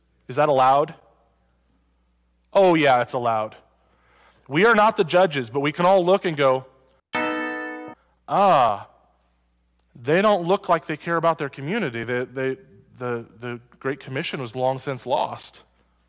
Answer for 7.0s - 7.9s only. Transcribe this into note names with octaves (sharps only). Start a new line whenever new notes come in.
B3 D#4 A4